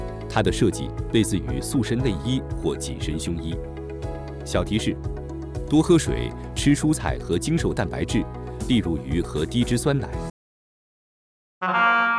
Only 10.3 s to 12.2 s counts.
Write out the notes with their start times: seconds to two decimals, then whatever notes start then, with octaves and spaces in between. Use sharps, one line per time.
11.62 F#3
11.67 F3
11.73 A#3